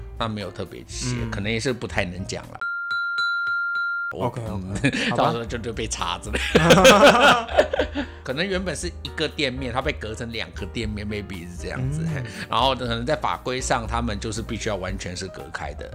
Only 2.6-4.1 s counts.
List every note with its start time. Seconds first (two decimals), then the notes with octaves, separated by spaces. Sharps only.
2.61 F6
2.91 F6
3.18 F6
3.47 F6
3.75 F6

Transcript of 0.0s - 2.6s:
那没有特别写，可能也是不太能讲了。